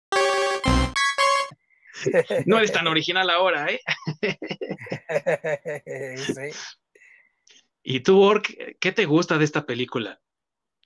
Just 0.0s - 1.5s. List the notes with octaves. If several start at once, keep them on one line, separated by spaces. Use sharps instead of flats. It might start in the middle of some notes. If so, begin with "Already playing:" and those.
G4 C#5
B1 C4 C6
C#6 G#6 B6
C#5 C6 C#6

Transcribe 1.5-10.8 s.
No eres tan original ahora, ¿eh? ¿Y tú, Ork, qué te gusta de esta película?